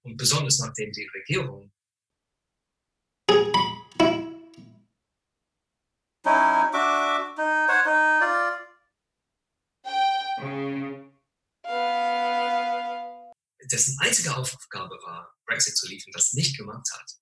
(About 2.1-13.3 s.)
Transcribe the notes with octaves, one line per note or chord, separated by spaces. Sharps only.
G#4
B5
E4
F#3 C#4 D#4 E4
D4 F#4 E5 D6
D#4
C5 C#5 F#5
D#4
F4 D5
G5
C#3
B3 F5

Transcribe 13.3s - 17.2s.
dessen einzige Aufgabe war, Brexit zu liefern, das nicht gemacht hat.